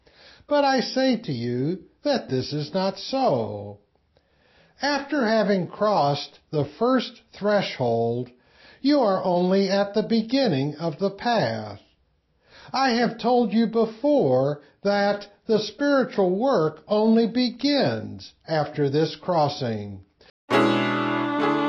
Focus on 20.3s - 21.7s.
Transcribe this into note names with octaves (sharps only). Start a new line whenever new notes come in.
B2 G#3 C#4 D4 E4 G#4
D3 A3 E4 G#4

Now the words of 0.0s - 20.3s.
But I say to you that this is not so. After having crossed the first threshold, you are only at the beginning of the path. I have told you before that the spiritual work only begins after this crossing,